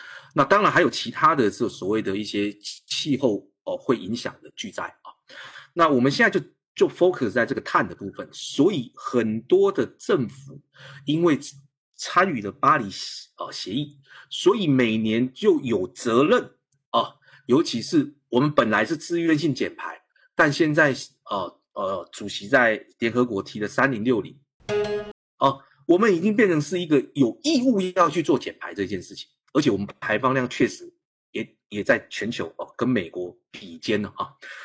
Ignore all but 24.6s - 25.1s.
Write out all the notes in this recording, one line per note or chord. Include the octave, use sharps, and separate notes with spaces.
G#3
G#3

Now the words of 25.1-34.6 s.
啊，我们已经变成是一个有义务要去做减排这件事情，而且我们排放量确实。也也在全球哦，跟美国比肩了啊，